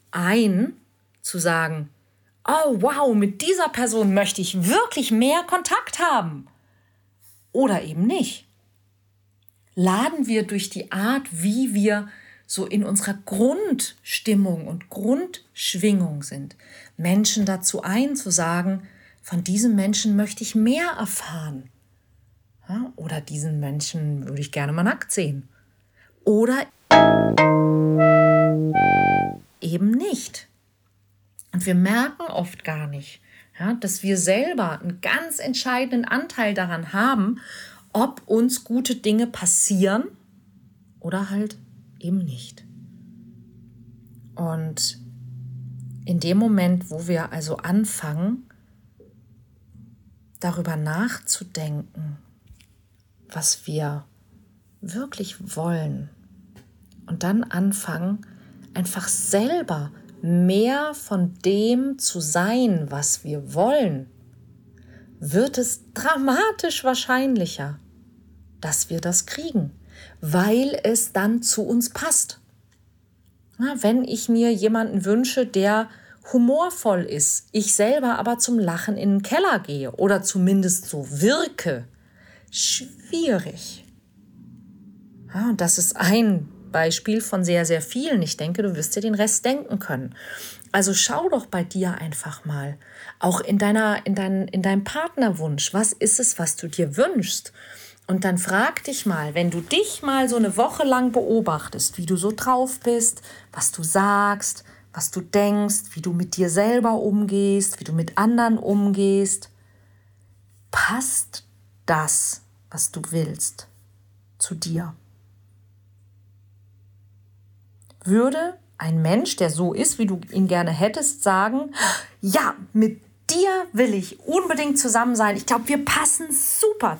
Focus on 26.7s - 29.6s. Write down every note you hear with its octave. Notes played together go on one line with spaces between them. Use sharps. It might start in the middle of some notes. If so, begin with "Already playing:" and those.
A1 D#4 E5 G#5
D#3 D#4 C5
E5
F#1 G5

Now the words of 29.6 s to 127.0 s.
eben nicht. Und wir merken oft gar nicht, ja, dass wir selber einen ganz entscheidenden Anteil daran haben, ob uns gute Dinge passieren oder halt eben nicht. Und in dem Moment, wo wir also anfangen, darüber nachzudenken, was wir wirklich wollen, und dann anfangen, einfach selber mehr von dem zu sein, was wir wollen, wird es dramatisch wahrscheinlicher, dass wir das kriegen weil es dann zu uns passt. Na, wenn ich mir jemanden wünsche, der humorvoll ist, ich selber aber zum Lachen in den Keller gehe oder zumindest so wirke, schwierig. Ja, und das ist ein Beispiel von sehr, sehr vielen. Ich denke, du wirst dir den Rest denken können. Also schau doch bei dir einfach mal, auch in, deiner, in, dein, in deinem Partnerwunsch, was ist es, was du dir wünschst? Und dann frag dich mal, wenn du dich mal so eine Woche lang beobachtest, wie du so drauf bist, was du sagst, was du denkst, wie du mit dir selber umgehst, wie du mit anderen umgehst, passt das, was du willst, zu dir? Würde ein Mensch, der so ist, wie du ihn gerne hättest, sagen, ja, mit dir will ich unbedingt zusammen sein. Ich glaube, wir passen super